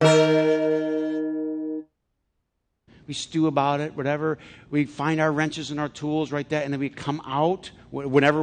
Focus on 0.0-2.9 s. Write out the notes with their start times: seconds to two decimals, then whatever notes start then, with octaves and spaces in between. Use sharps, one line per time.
0.01 D#3 A#4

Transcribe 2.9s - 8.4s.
we stew about it, whatever. We find our wrenches and our tools, right there, and then we come out whenever